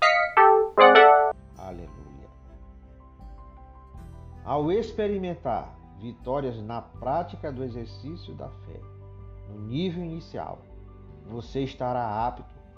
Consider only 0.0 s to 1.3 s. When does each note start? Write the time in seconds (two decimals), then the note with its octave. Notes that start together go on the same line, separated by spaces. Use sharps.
0.02 D#5 F5 B6 C#7
0.37 G4 A4
0.78 G#3 C4 G#4 D5 F#5
0.95 A4 D5 E5 F#5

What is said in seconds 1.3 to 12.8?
Aleluia. Ao experimentar vitórias na prática do exercício da fé, no nível inicial, você estará apto